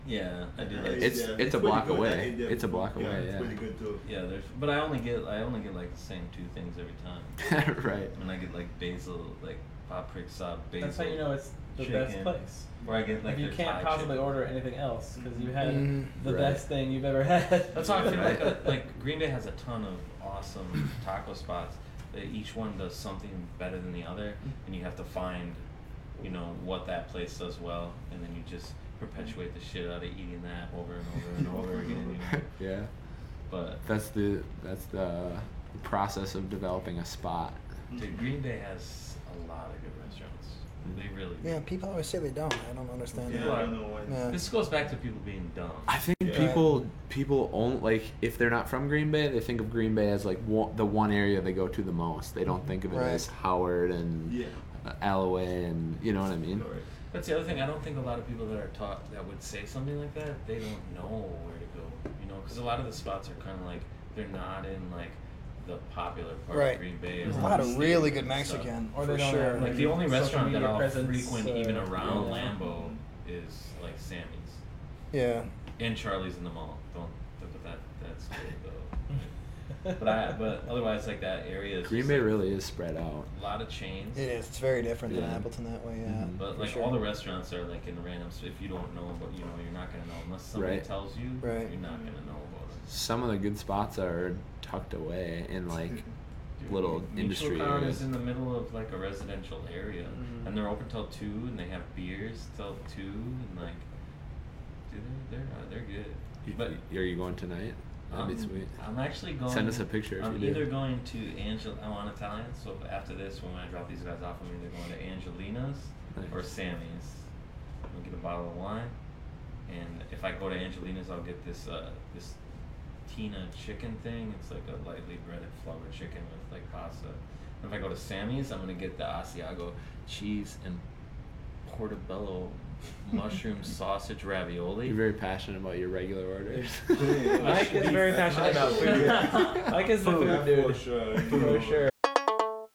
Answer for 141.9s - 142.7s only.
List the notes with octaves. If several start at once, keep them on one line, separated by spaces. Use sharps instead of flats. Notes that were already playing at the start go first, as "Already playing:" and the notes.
C#4
C#4
A3
A3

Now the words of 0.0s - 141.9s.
yeah, I do like. It's- Yeah, it's a block away. ate It's a before. block away, It's yeah. pretty good too. yeah, there's. But I only get I only get like the same two things every time. right. I And I get like basil, like paprika basil. That's how you know it's the best place. Or I get like If you can't possibly chicken. order anything else because you had Mhm. the Right. best thing you've ever had. That's how I feel like a, like Green Bay has a ton of awesome taco spots. Each one does something better than the other, and you have to find, you know, what that place does well, and then you just perpetuate the shit out of eating that over and over and over again. You know? yeah. But That's the that's the process of developing a spot. dude, Green Bay has a lot of good restaurants. They really. do. Yeah, people always say they don't. I don't understand Yeah, that. I don't know why. Yeah. This goes back to people being dumb. I think Yeah. people people only like if they're not from Green Bay, they think of Green Bay as like one, the one area they go to the most. They don't think of it Right. as Howard and Yeah. uh, Alloway and you know what I mean. Alright. That's the other thing. I don't think a lot of people that are taught that would say something like that. They don't know where to go. You know, because a lot of the spots are kind of like they're not in like the popular part Right. of Green Bay. There's a lot of really good. Mexican, Or for they don't sure. Like the only restaurant that media I'll presence, frequent uh, even around yeah. Lambeau is like Sammy's yeah. and Charlie's in the mall. Don't look at that. That's good though. but I but otherwise like that area is Green Bay like, really is spread out. a lot of chains. It is. It's very different than Appleton that way. Yeah. Mhm. But like sure. all the restaurants are like in random. So if you don't know, but you know, you're not gonna know unless somebody Right. tells you. Right. You're not gonna know about it. Some of the good spots are tucked away in like Dude, little Mutual industry Crown areas. is in the middle of like a residential area, Mhm. and they're open till two, and they have beers till two, and like, dude, they're they're, uh, they're good. But are you going tonight? That'd be um, sweet. I'm actually going. Send us a picture if I'm you do. either going to Angel. I'm on Italian, so after this, when I drop these guys off, I'm either going to Angelina's or Sammy's. I'm gonna get a bottle of wine, and if I go to Angelina's, I'll get this uh, this Tina chicken thing. It's like a lightly breaded flavored chicken with like pasta. And if I go to Sammy's, I'm gonna get the Asiago cheese and portobello mushroom sausage ravioli. You're very passionate about your regular orders. Mike is very passionate about food. Mike is the food Yeah, dude. for sure. For sure.